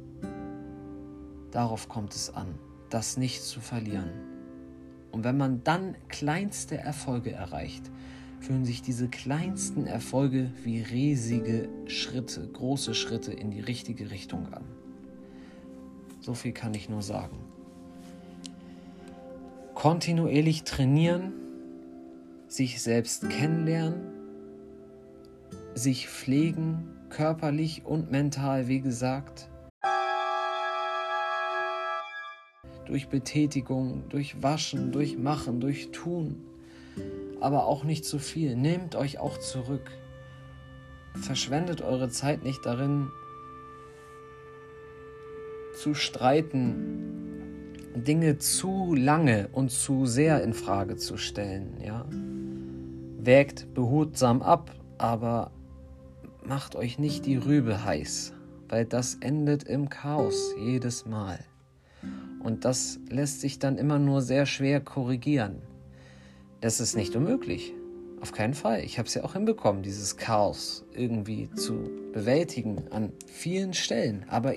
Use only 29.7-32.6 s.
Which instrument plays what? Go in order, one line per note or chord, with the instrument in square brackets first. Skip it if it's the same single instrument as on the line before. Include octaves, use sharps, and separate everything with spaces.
[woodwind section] F#4 G#5 [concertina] E5 [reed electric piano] G5 [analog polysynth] D6 G#6